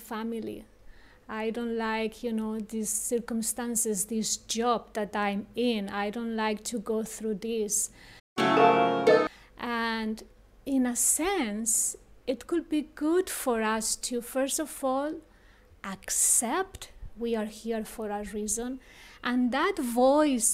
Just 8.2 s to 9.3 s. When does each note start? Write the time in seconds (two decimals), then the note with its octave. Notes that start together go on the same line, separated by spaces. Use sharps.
8.38 C#3 F#3 A3 E4 F#4 F#5
8.57 G#2 F3 A4 A#4 F5 A5
9.07 D#4 A4 B4 D#5 E6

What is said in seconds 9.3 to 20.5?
And in a sense, it could be good for us to, first of all, accept we are here for a reason. And that voice